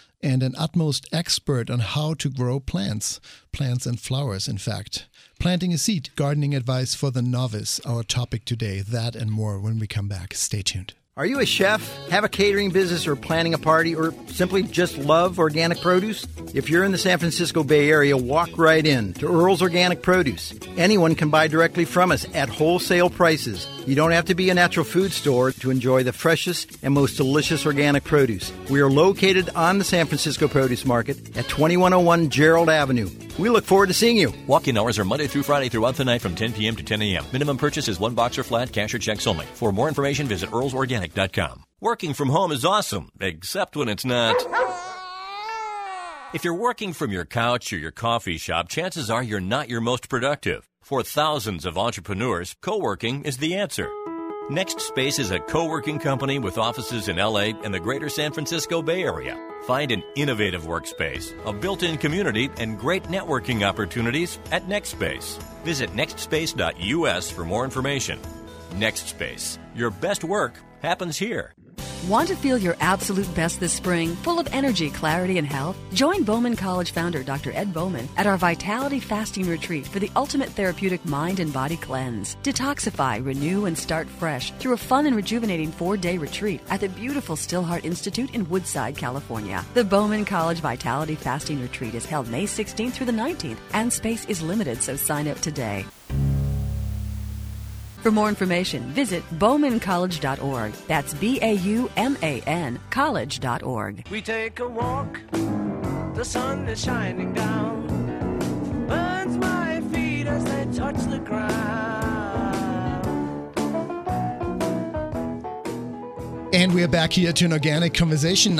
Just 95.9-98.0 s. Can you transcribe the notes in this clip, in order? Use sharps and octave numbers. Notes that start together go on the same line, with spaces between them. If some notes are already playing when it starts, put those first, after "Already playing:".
C#2 G#2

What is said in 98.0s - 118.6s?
For more information, visit baumancollege.org. That's B A U M A N college.org. We take a walk, the sun is shining down, burns my feet as they touch the ground. And we are back here to an organic conversation.